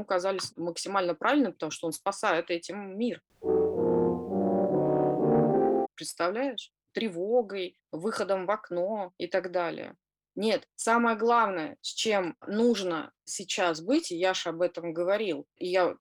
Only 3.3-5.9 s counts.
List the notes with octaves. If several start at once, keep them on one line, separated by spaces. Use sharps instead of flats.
F2 G3 D#4 F#4 A4
F2 G#2 B2 F3 A#4 C5
G2 A#2 F#3 G3
D3 F#3 C4 D#4 F#4 B4
D3 D#3 A#3 C4 F#4 G4
A3 C4 E4 F4 G4 G#4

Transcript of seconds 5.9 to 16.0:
Представляешь? Тревогой, выходом в окно и так далее. Нет, самое главное, с чем нужно сейчас быть, и Яша об этом говорил, и я